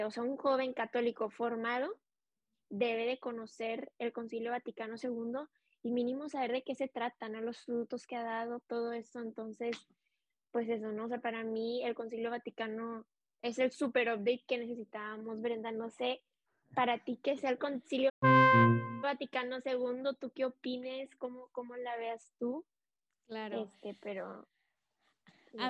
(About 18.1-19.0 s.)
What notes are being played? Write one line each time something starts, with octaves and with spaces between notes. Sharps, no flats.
C3 C5
A#2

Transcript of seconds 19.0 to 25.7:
Vaticano II, ¿tú qué opines? ¿Cómo, cómo la veas tú? Claro. Este, pero... A